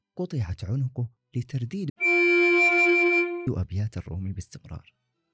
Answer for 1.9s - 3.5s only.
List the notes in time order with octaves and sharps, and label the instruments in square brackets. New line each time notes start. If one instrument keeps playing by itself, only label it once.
[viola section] F4 [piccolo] D7